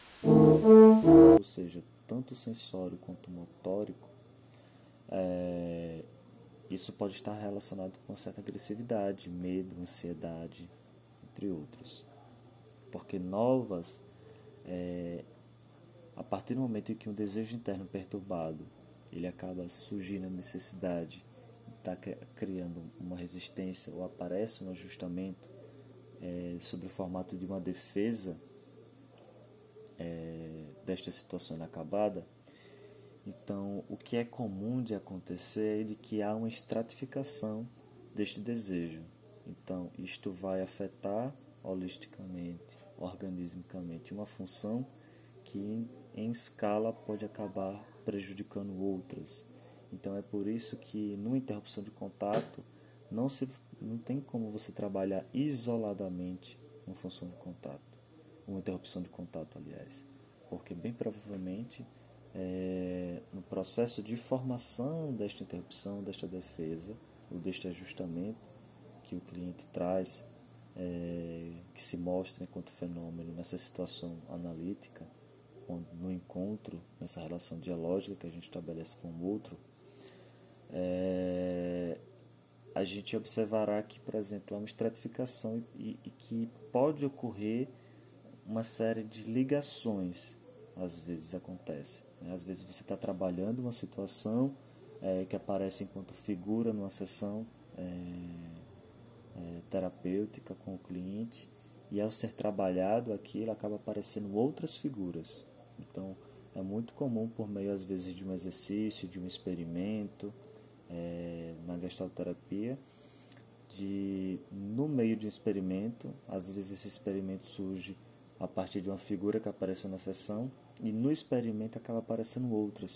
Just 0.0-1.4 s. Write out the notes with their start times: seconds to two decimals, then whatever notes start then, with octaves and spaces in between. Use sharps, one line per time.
0.24 D#2 A2 D#3 A3 C4 F4
0.63 A3
1.03 D#2 C#3 E4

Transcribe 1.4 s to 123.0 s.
ou seja, tanto sensório quanto motórico, é, isso pode estar relacionado com certa agressividade, medo, ansiedade, entre outros. Porque novas, é, a partir do momento em que um desejo interno perturbado, ele acaba surgindo a necessidade, está criando uma resistência ou aparece um ajustamento, é, sobre o formato de uma defesa é, desta situação inacabada, então o que é comum de acontecer é de que há uma estratificação deste desejo. Então isto vai afetar holisticamente, organismicamente, uma função que em, em escala pode acabar prejudicando outras. Então é por isso que numa interrupção de contato não se não tem como você trabalhar isoladamente uma função de contato, uma interrupção de contato, aliás, porque bem provavelmente é, no processo de formação desta interrupção, desta defesa ou deste ajustamento que o cliente traz, é, que se mostra enquanto fenômeno nessa situação analítica, no encontro, nessa relação dialógica que a gente estabelece com o outro, é, a gente observará que, por exemplo, há uma estratificação e, e, que pode ocorrer uma série de ligações, às vezes acontece. Né? Às vezes você está trabalhando uma situação é, que aparece enquanto figura numa sessão é, é, terapêutica com o cliente e ao ser trabalhado aquilo acaba aparecendo outras figuras. Então é muito comum por meio às vezes de um exercício, de um experimento, é, na gestalterapia de no meio de um experimento, às vezes esse experimento surge a partir de uma figura que apareceu na sessão e no experimento acaba aparecendo outras